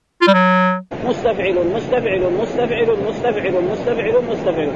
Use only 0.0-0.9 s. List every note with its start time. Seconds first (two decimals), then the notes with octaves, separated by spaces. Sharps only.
0.21 F4
0.27 G3
0.34 F#3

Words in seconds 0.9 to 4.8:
مستفعل مستفعل مستفعل مستفعل مستفعل مستفعل.